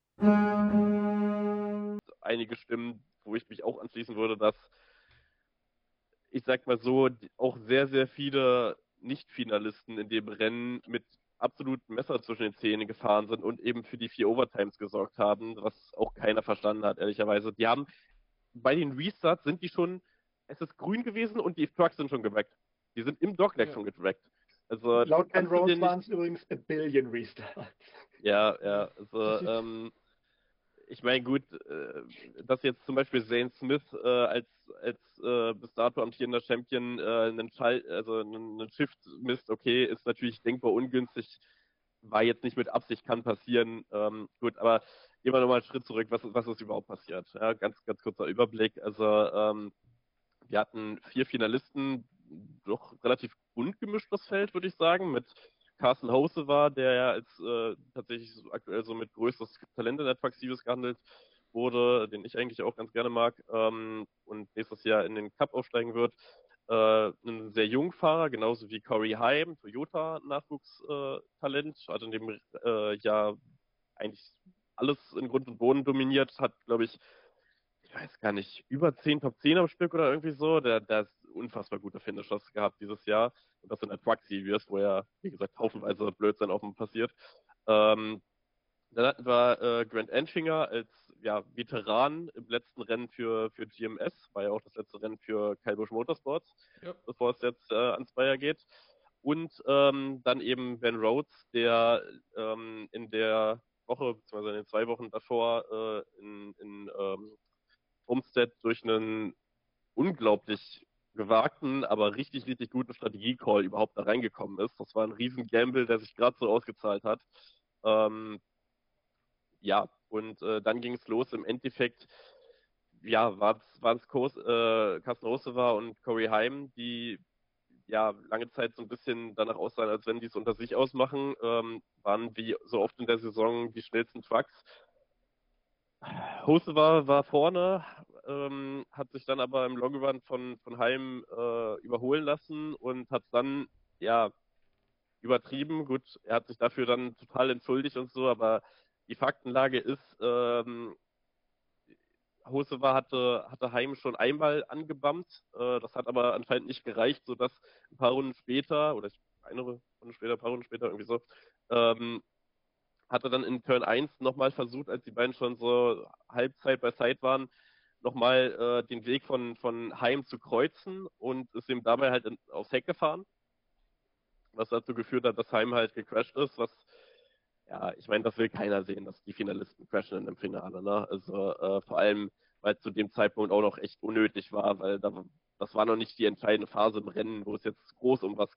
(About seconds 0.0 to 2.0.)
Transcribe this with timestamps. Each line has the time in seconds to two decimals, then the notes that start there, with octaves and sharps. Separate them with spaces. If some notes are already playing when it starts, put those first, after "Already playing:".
0.21 G#3
0.70 G#3